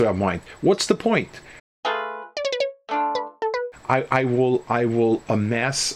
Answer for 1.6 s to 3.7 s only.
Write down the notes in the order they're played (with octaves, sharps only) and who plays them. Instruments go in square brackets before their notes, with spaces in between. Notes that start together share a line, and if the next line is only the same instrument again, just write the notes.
[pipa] A3 F4 G#4 B4
[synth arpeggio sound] D5
C#5
B4
C#5
[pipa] A3 D4 F4
[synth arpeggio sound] B4
A4
B4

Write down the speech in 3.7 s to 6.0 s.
I, I will I will amass